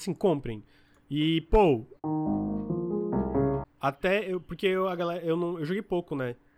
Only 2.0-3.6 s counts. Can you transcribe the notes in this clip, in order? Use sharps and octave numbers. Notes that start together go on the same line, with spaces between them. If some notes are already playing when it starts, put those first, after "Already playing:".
D#3
G#1
A#3
F3
G#3
C2
C#3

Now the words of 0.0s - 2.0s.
Assim, comprem. E, pô,